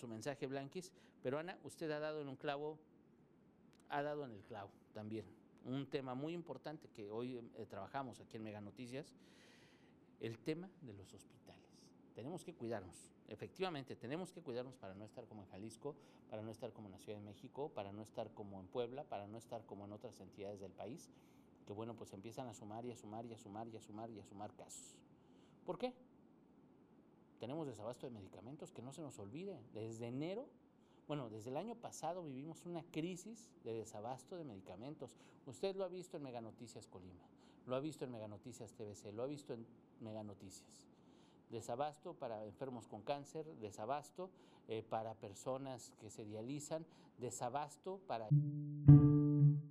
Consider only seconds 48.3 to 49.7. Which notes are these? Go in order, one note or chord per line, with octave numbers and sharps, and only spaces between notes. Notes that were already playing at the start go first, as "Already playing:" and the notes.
Already playing: D3
D3